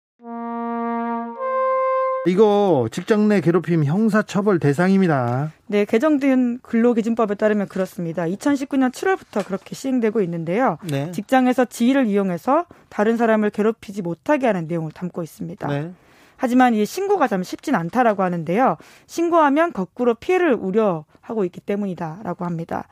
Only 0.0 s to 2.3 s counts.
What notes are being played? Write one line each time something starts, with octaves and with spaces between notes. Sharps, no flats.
A#3
C5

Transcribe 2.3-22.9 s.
이거 직장 내 괴롭힘 형사 처벌 대상입니다. 네, 개정된 근로기준법에 따르면 그렇습니다. 2019년 7월부터 그렇게 시행되고 있는데요. 네. 직장에서 지위를 이용해서 다른 사람을 괴롭히지 못하게 하는 내용을 담고 있습니다. 네. 하지만 이 신고가 참 쉽진 않다라고 하는데요. 신고하면 거꾸로 피해를 우려하고 있기 때문이다라고 합니다.